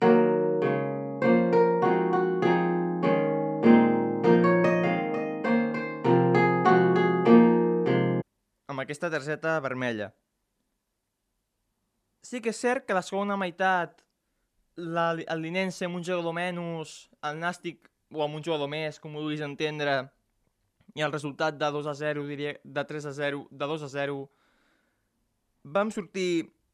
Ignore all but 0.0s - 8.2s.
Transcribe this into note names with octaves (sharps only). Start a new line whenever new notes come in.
D#3 F#3 A#3 A#4
C#3 G#3 C#4
F3 A#3 C#4 C5
A#4
F3 G#3 C4 D#4 F#4
F#4
F3 C4 D#4 G#4
D#3 G#3 C#4
A#2 G#3 C4 D#4
F3 A#3 D#4 A#4
C#5
D#5
D#3 G#3 C4 F5
D#5
D#3 A#3 C#4 C5
C5
C3 F3 C4 A#4
G#4
C3 F3 G#3 F#4
G#4
F3 A#3 D#4
C3 F3 G#3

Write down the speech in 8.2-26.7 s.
amb aquesta targeta vermella. Sí que és cert que la segona meitat la, el Linense amb un jugador menys, el Nàstic o amb un jugador més, com ho vulguis entendre, i el resultat de 2 a 0, diria, de 3 a 0, de 2 a 0, vam sortir